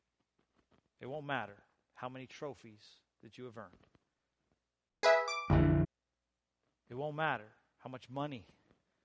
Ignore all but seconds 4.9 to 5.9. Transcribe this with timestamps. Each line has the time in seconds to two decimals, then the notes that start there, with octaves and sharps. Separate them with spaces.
5.03 G#4 B4 E5
5.28 D6
5.50 A#1 F2 D3 E3